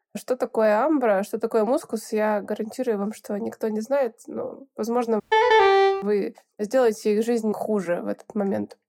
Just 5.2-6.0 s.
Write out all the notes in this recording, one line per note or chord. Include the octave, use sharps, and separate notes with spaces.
A4
B4
A4
G4